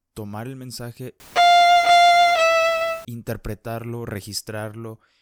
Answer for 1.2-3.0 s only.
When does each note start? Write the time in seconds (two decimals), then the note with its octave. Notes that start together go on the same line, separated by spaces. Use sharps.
1.36 F5
1.86 F5
2.37 E5